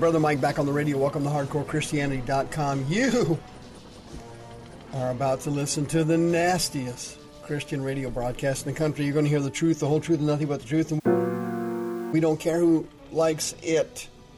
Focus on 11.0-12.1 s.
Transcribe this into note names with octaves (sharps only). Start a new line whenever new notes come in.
A#2 F#3 A#3 B3 F4